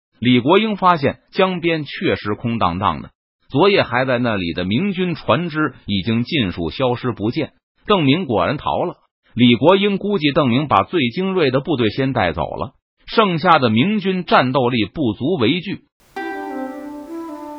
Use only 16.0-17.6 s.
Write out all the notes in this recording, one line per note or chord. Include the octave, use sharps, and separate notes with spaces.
E4 G4
D4
C4
D4
E4
D4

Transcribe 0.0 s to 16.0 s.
李国英发现江边确实空荡荡的。昨夜还在那里的明军船只已经尽数消失不见。邓明果然逃了。李国英估计邓明把最精锐的部队先带走了。剩下的明军战斗力不足为惧。